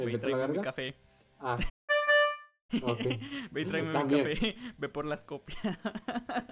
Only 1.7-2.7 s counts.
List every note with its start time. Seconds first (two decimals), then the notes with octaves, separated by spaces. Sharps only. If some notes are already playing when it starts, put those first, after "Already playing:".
1.89 D5
2.08 D5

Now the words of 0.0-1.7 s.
¿El ve y tráeme mi café. Ah,